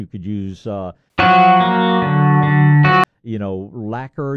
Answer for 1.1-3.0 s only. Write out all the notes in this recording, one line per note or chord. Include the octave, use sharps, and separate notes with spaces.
F3 F#3 F#4
A#3
D3
D3
F3 F#3 F#4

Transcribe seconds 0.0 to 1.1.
You could use, uh,